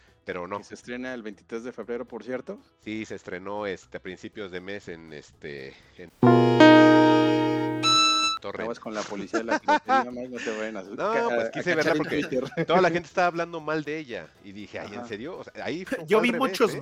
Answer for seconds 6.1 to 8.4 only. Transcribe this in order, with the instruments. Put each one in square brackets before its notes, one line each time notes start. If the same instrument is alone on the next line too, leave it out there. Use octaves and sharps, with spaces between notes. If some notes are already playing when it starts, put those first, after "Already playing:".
[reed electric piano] B2 F4 [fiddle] G#4 A#4
[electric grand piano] D#4
[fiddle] E6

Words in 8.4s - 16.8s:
Acabas con la policía de la no te vayan a No, a- pues quise verla porque Twitter. toda la gente estaba hablando mal de ella y dije, ay, ¿en serio? O sea, ahí fue- Yo vi revés, muchos ¿eh?